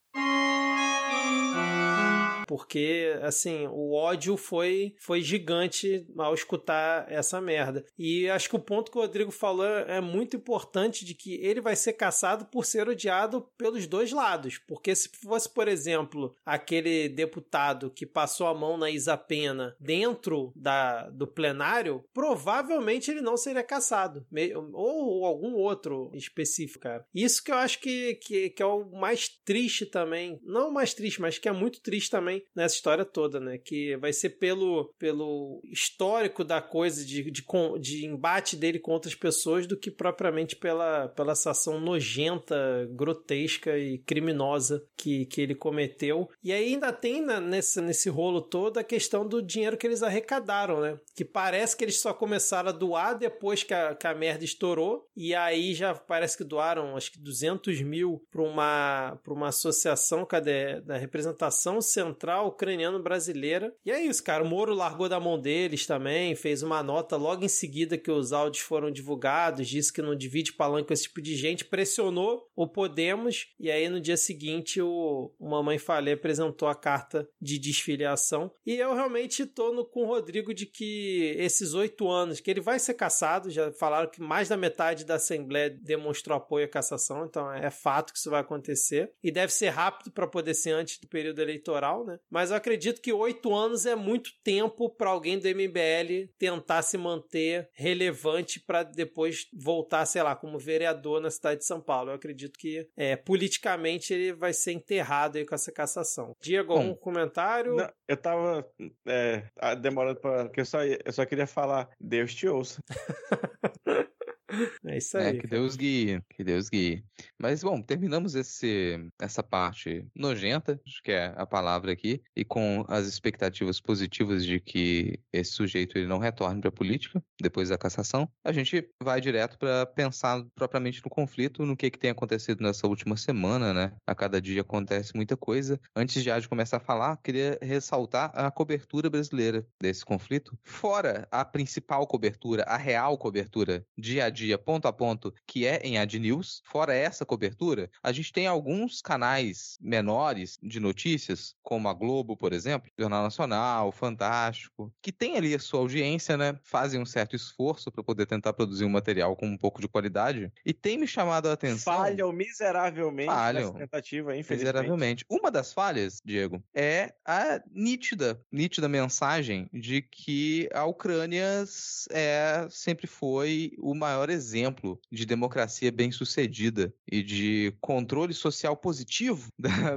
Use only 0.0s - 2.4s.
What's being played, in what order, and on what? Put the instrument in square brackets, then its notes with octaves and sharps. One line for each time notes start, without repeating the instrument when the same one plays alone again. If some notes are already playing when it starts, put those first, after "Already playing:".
[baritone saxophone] C#4 [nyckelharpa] C#5 D#5 [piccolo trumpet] C6
[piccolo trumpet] G#5
[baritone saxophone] C4 [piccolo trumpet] D6
[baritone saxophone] F3 [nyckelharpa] E5 D6 [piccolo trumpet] F#5
[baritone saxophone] G#3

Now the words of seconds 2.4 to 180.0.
Por porque, assim, o ódio foi, foi gigante ao escutar essa merda. E acho que o ponto que o Rodrigo falou é muito importante de que ele vai ser caçado por ser odiado pelos dois lados. Porque se fosse, por exemplo, aquele deputado que passou a mão na Isa Pena dentro da, do plenário, provavelmente ele não seria caçado. Ou algum outro específico, cara. Isso que eu acho que, que, que é o mais triste também. Não o mais triste, mas que é muito triste também nessa história toda, né? Que vai ser pelo, pelo histórico da coisa, de, de, de embate dele com outras pessoas, do que propriamente pela, pela essa ação nojenta, grotesca e criminosa que, que ele cometeu. E aí ainda tem na, nesse, nesse rolo todo a questão do dinheiro que eles arrecadaram, né? Que parece que eles só começaram a doar depois que a, que a merda estourou, e aí já parece que doaram acho que 200 mil para uma, uma associação cadê, da representação central ucraniano-brasileira. E é isso, cara. O Moro largou da mão deles também, fez uma nota logo em seguida que os áudios foram divulgados, disse que não divide palanque com esse tipo de gente, pressionou o Podemos, e aí no dia seguinte o, o Mamãe Falei apresentou a carta de desfiliação. E eu realmente tô no, com o Rodrigo de que esses oito anos, que ele vai ser caçado, já falaram que mais da metade da Assembleia demonstrou apoio à cassação, então é fato que isso vai acontecer. E deve ser rápido para poder ser antes do período eleitoral, né? mas eu acredito que oito anos é muito tempo para alguém do MBL tentar se manter relevante para depois voltar, sei lá, como vereador na cidade de São Paulo. Eu acredito que é, politicamente ele vai ser enterrado aí com essa cassação. Diego, algum comentário? Não, eu tava é, demorando para. eu só, eu só queria falar, Deus te ouça. É isso aí. É, que cara. Deus guie, que Deus guie. Mas, bom, terminamos esse, essa parte nojenta, acho que é a palavra aqui, e com as expectativas positivas de que esse sujeito ele não retorne para a política depois da cassação. A gente vai direto para pensar propriamente no conflito, no que, que tem acontecido nessa última semana, né? A cada dia acontece muita coisa. Antes já de começar a falar, queria ressaltar a cobertura brasileira desse conflito, fora a principal cobertura, a real cobertura dia a dia dia ponto a ponto, que é em Ad News, fora essa cobertura, a gente tem alguns canais menores de notícias, como a Globo, por exemplo, Jornal Nacional, Fantástico, que tem ali a sua audiência, né? Fazem um certo esforço para poder tentar produzir um material com um pouco de qualidade. E tem me chamado a atenção. Falham miseravelmente Falham nessa tentativa, infelizmente. Miseravelmente. Uma das falhas, Diego, é a nítida, nítida mensagem de que a Ucrânia é, sempre foi o maior exemplo de democracia bem-sucedida e de controle social positivo da,